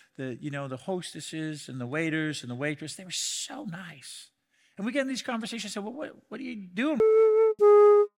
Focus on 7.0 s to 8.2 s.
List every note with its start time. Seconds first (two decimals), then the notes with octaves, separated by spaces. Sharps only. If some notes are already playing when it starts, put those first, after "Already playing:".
Already playing: A4
7.60 G#4